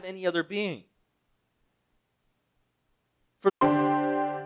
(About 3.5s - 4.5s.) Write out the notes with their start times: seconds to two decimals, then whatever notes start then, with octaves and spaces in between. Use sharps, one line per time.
3.61 D3 D4 G4 C5 C6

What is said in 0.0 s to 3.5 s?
any other being. For